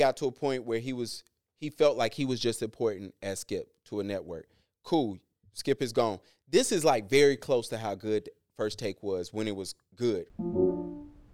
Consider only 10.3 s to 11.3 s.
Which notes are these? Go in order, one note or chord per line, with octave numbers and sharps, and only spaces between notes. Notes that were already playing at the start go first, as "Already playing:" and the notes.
F3
F#2 F3 F#3
D4